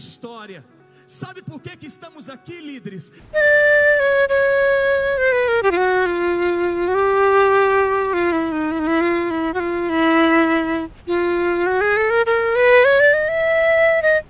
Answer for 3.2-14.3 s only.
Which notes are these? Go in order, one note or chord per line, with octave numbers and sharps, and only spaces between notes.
D#5
D5
C#5
C#5
C5
B4
A#4
G4
F4
F#4
F4
F#4
G4
F4
E4
D#4
E4
D#4
E4
F4
E4
F#4
F4
E4
F4
F#4
G#4
A4
A#4
A#4
B4
C#5
D5
D#5
E5
D#5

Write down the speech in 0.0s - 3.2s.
história. Sabe por que, que estamos aqui, líderes?